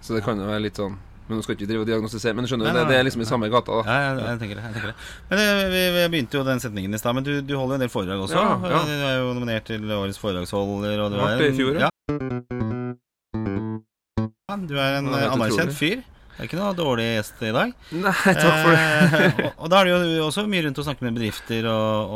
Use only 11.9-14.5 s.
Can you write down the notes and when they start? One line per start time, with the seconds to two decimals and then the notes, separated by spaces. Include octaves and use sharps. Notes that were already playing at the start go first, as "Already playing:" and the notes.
12.09 D3
12.20 C3
12.30 B2
12.51 B2
12.60 A2
12.71 B2
13.34 A2
13.46 G2
13.56 A2
14.18 A2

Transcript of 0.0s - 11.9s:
Så det kan jo være litt sånn Men nå skal ikke drive og diagnostisere, men skjønner du, det, det er liksom i samme gata, da. Ja, jeg, jeg tenker det. Jeg tenker det. Men eh, vi, vi begynte jo den setningen i stad, men du, du holder en del foredrag også. Ja, ja. Du er jo nominert til årets foredragsholder. Og du er det i en, fjor, ja.